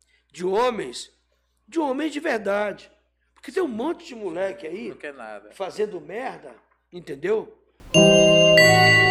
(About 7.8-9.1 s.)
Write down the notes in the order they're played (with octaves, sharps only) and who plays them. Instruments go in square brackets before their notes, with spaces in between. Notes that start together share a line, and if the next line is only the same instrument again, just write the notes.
[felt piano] E3 G3 [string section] C5 [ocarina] D#5 [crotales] F7
[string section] A1 F#4 [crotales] B6